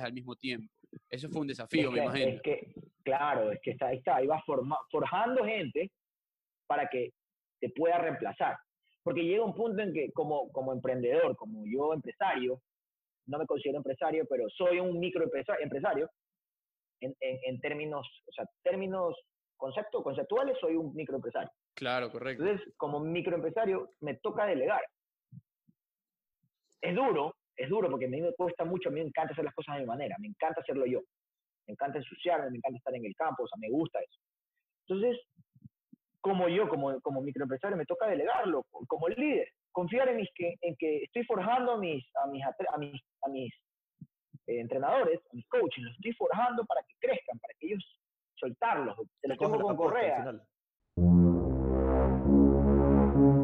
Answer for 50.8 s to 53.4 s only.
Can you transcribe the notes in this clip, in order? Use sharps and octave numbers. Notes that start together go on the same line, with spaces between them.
F2
C2
C#2
C#3